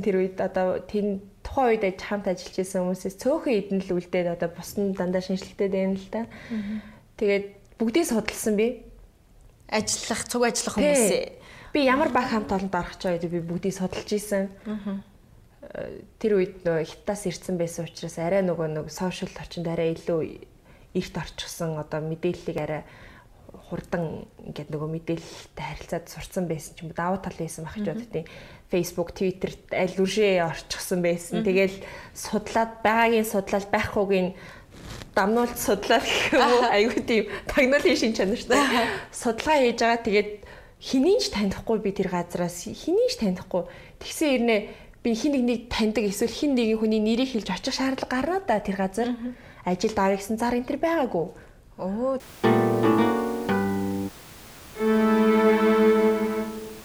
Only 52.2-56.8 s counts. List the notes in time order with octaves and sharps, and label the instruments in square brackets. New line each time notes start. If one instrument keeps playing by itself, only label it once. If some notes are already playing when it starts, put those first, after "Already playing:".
[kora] A#2 G3 A3 B3
A2 C#4 D4
A#3 F#4
G2 B4
[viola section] G#3 A3 E4 A4